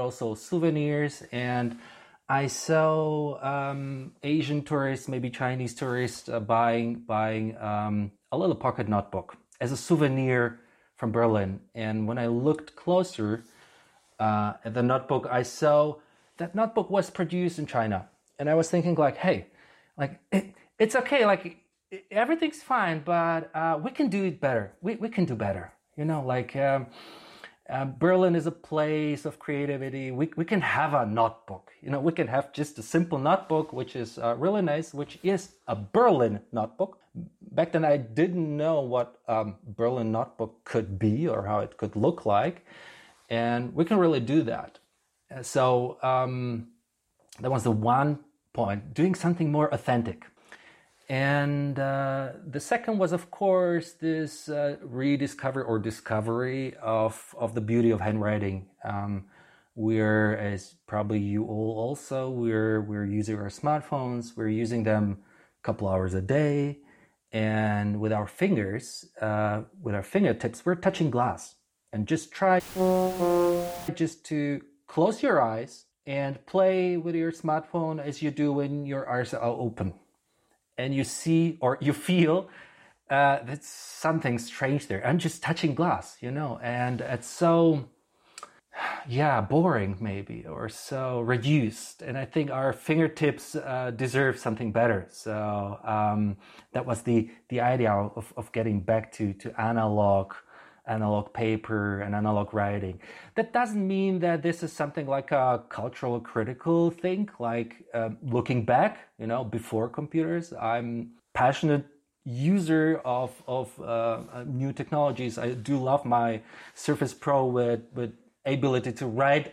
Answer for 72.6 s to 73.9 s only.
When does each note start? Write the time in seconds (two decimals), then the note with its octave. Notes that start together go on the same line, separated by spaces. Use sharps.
72.76 F#3
73.20 F3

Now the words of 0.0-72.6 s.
also souvenirs. And i saw um, asian tourists maybe chinese tourists uh, buying buying um, a little pocket notebook as a souvenir from berlin. And when i looked closer uh, at the notebook i saw that notebook was produced in china. And i was thinking like hey like it, it's okay. Like everything's fine, but uh, we can do it better. We, we can do better. You know, like um, uh, Berlin is a place of creativity. We, we can have a notebook. You know, we can have just a simple notebook, which is uh, really nice, which is a Berlin notebook. Back then, I didn't know what um, Berlin notebook could be or how it could look like. And we can really do that. So um, that was the one point, doing something more authentic. And uh, the second was, of course, this uh, rediscovery or discovery of, of the beauty of handwriting. Um, we're, as probably you all also, we're, we're using our smartphones. We're using them a couple hours a day. And with our fingers, uh, with our fingertips, we're touching glass. And just try